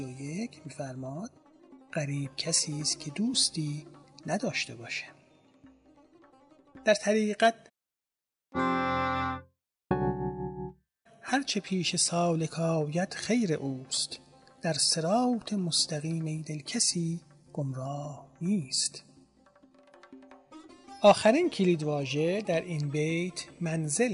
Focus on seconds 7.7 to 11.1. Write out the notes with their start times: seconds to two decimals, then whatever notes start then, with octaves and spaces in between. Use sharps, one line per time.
8.55 F2 C3 C4 D4 C5
9.91 C2 D3 F#3 F#4 G#5 A5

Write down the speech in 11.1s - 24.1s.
هرچه پیش سالک آید خیر اوست. در سرات مستقیم دل کسی گمراه نیست. آخرین کلیدواژه در این بیت منزل